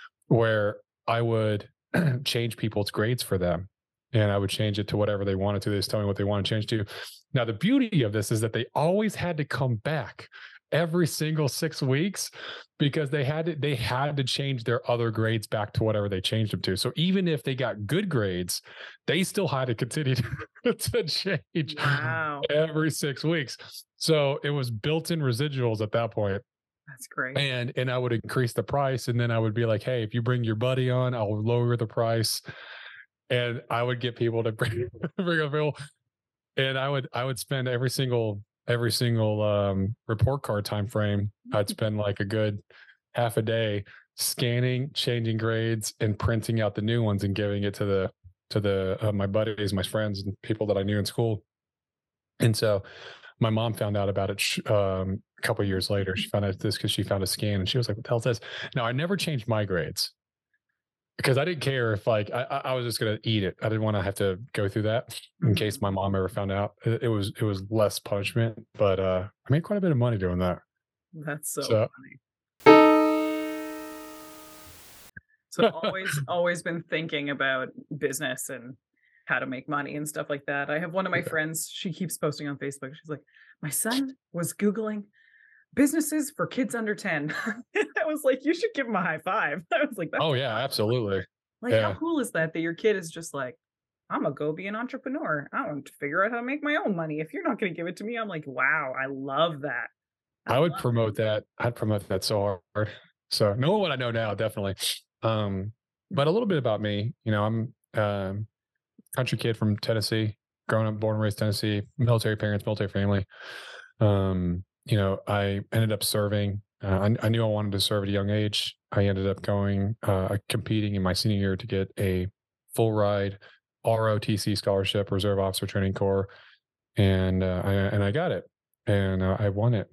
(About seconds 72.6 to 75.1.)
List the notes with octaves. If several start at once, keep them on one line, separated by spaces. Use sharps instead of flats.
D#4 A4